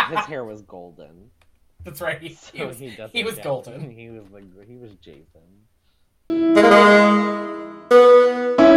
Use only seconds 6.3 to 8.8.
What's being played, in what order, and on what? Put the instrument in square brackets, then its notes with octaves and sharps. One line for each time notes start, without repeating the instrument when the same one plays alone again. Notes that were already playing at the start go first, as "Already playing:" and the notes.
Already playing: [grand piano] E4
[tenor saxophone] G#3
A#3
G#3
B3
[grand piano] C#4 E4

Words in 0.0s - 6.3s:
his hair was golden. That's right. He, So he was, he, he was golden. He was like he was Jason.